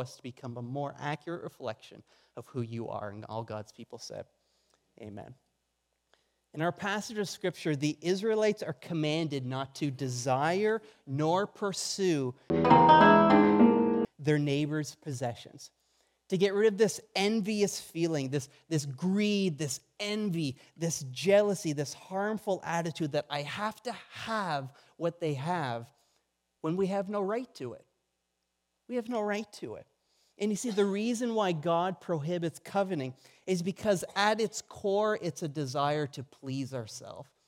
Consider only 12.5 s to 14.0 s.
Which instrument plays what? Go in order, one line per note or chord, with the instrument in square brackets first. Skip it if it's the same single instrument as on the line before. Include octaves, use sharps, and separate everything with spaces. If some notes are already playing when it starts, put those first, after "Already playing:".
Already playing: [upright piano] E2 G3
[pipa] B3
[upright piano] E3 [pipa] A#3 C4
[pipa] D#4
[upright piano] G#3 [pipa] D4 E4
[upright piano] G#2 [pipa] C4 D4
[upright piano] A#3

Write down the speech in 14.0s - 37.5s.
their neighbor's possessions to get rid of this envious feeling, this, this greed, this envy, this jealousy, this harmful attitude that I have to have what they have when we have no right to it. We have no right to it. And you see, the reason why God prohibits coveting is because at its core, it's a desire to please ourselves.